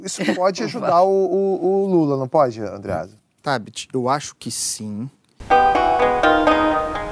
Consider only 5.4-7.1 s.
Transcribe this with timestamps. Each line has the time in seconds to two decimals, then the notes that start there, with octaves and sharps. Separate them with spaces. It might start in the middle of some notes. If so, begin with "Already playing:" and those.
5.50 G#3 B3 G4
5.75 E3 F#4
5.99 G#3 B3
6.23 D#3 F4
6.47 G#3 B3 D#4
6.71 D#3
6.95 G#3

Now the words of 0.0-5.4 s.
Isso pode ajudar o, o, o, Lula, não pode, Andreasa? Tabit, eu acho que sim.